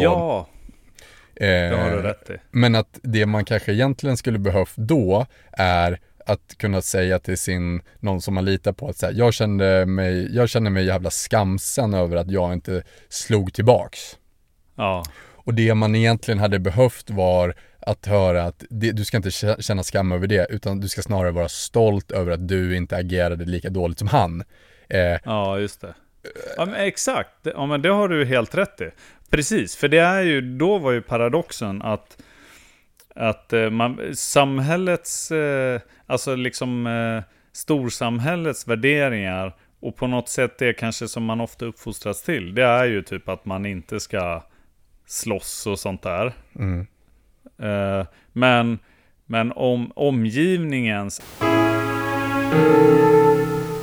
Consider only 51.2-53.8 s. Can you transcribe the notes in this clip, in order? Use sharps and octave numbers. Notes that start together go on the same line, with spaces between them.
A2 C#4 E4 G#4
C3 D#3 E3 A4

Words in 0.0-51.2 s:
Ja, eh, det har du rätt i. Men att det man kanske egentligen skulle behövt då är att kunna säga till sin, någon som man litar på att säga, jag kände mig, jag känner mig jävla skamsen över att jag inte slog tillbaks. Ja, Och det man egentligen hade behövt var att höra att det, du ska inte kä- känna skam över det, utan du ska snarare vara stolt över att du inte agerade lika dåligt som han. Eh, ja just det. Ja, men exakt, ja, men det har du helt rätt i. Precis, för det är ju, då var ju paradoxen att, att eh, man, samhällets, eh, alltså liksom eh, storsamhällets värderingar och på något sätt det kanske som man ofta uppfostras till, det är ju typ att man inte ska slåss och sånt där. mm, men men om omgivningens,